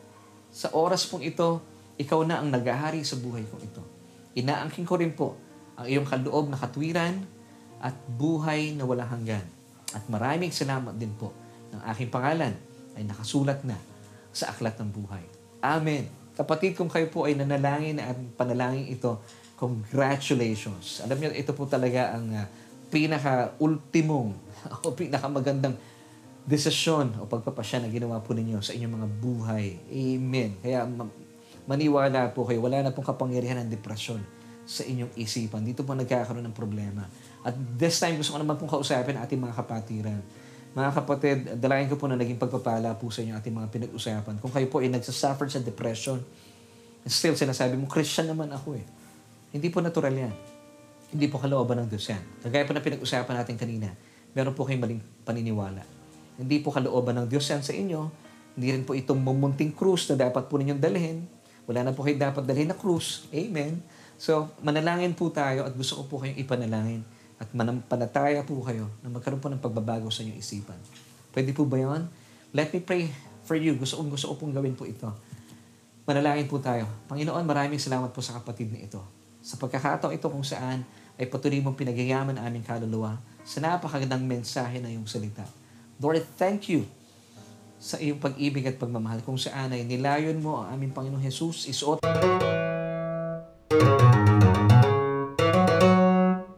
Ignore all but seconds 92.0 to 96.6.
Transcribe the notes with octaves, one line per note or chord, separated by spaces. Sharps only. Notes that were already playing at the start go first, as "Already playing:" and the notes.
E3
E3
F#3
E3
D#3
B2
C#3
B2
G#2
G#2
F#2
G#2
B2
C#3
E3
F#3
E3
F#3